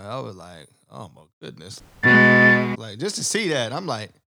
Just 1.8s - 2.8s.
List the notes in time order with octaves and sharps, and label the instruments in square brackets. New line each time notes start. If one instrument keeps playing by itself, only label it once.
[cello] B2 G#3 [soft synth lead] A6